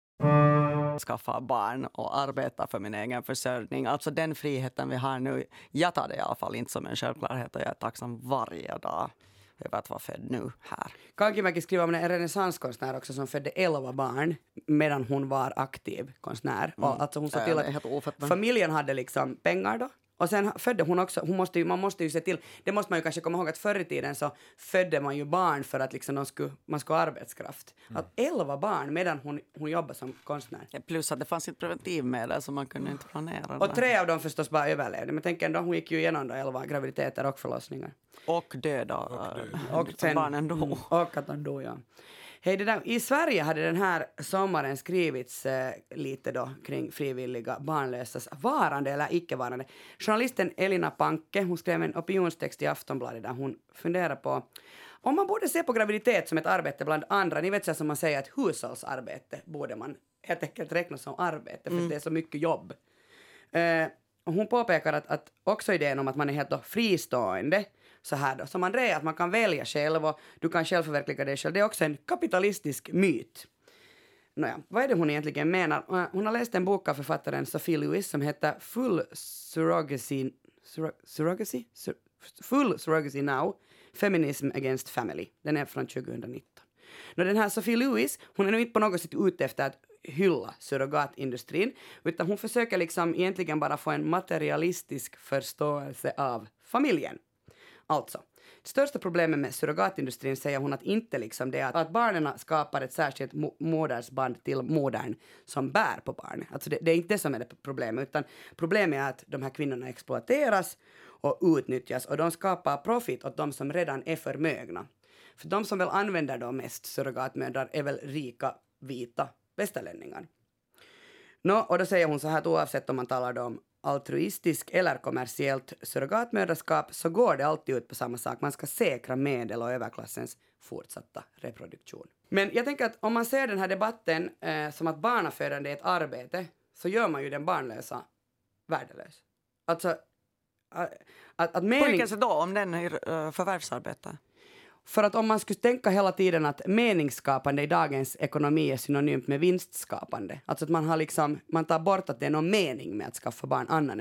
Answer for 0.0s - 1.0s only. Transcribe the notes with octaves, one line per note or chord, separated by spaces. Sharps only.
D3